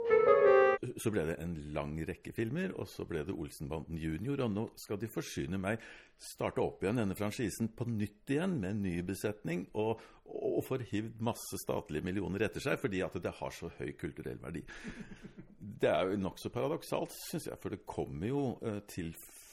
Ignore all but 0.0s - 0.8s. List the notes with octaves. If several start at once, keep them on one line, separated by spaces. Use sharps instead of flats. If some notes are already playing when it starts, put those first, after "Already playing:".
Already playing: A#4
A4 B4
G#4 C#5
G4 C5